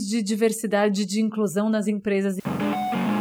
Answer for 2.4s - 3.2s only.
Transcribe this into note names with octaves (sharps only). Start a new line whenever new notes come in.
C#2 F#2
G#3 D4
F#5
F#3 A#3
A#2 G#3